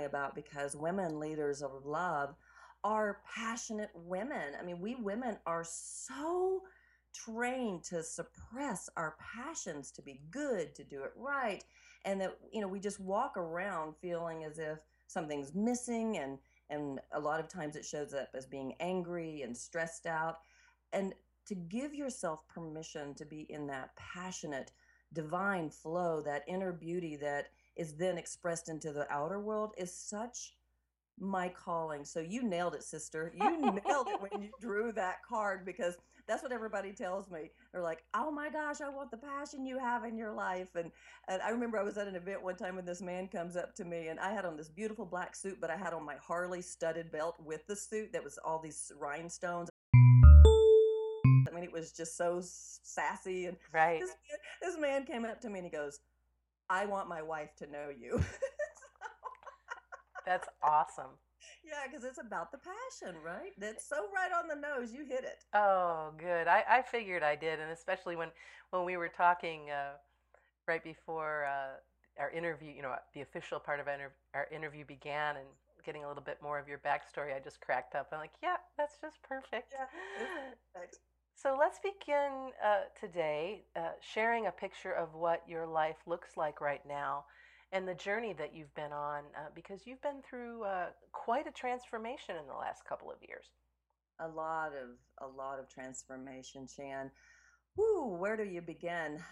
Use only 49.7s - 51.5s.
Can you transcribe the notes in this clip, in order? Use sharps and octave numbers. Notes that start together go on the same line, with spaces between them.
B2
D2
A4
C3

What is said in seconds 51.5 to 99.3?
I mean, it was just so sassy. And right. this, this man came up to me and he goes, "I want my wife to know you." That's awesome yeah, because it's about the passion, right? That's so right on the nose. You hit it. Oh, good. I, I figured I did, and especially when when we were talking uh, right before uh, our interview, you know, the official part of our, our interview began, and getting a little bit more of your backstory, I just cracked up. I'm like, yeah, that's just perfect. Yeah, perfect. So let's begin uh, today uh, sharing a picture of what your life looks like right now and the journey that you've been on uh, because you've been through uh, quite a transformation in the last couple of years. A lot of a lot of transformation, Shan. Whoo, where do you begin?